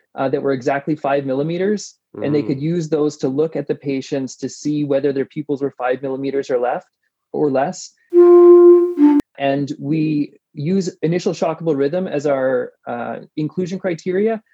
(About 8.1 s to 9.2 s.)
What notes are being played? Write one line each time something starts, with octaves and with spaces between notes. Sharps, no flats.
F4
D4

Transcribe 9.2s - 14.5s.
And we use initial shockable rhythm as our uh, inclusion criteria.